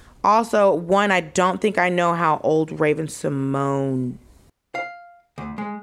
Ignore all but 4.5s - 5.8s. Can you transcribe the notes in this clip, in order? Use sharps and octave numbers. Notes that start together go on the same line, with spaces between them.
F5
D2
G#3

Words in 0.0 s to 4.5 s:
Also, one, I don't think I know how old Raven-Symoné